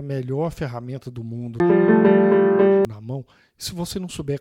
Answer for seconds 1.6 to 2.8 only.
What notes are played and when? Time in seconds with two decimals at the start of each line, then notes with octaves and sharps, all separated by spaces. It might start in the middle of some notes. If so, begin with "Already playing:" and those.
Already playing: F3
1.69 G3
1.88 A3
2.05 G3
2.31 G3
2.59 G3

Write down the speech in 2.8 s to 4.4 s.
na mão se você não souber